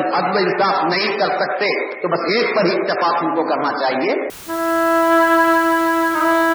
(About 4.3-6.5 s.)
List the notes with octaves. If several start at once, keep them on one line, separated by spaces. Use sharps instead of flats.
E4
D#4
E4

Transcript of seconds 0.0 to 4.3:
ادب انصاف نہیں کر سکتے، تو بس ایک پر ہی اتفاق ان کو کرنا چاہیے۔